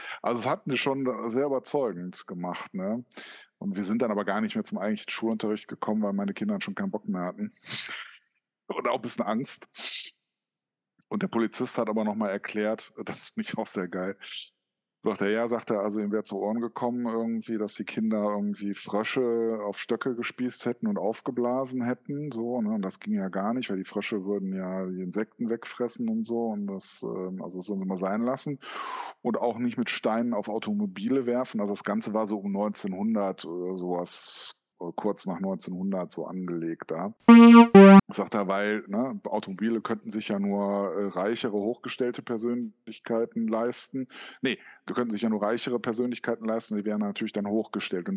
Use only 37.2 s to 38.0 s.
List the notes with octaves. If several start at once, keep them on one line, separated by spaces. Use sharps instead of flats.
A#3
G3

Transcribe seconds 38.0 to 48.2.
Sagt er, weil ne, Automobile könnten sich ja nur äh, reichere, hochgestellte Persönlichkeiten leisten. Nee, die könnten sich ja nur reichere Persönlichkeiten leisten, die wären natürlich dann hochgestellt und